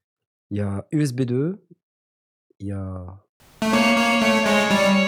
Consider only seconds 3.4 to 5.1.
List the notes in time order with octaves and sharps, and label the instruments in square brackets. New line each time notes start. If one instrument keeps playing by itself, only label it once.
[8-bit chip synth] A3
[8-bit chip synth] A#3 [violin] C#5
[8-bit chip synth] A#3
A3
[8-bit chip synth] G#3 [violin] C#5
[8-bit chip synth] G3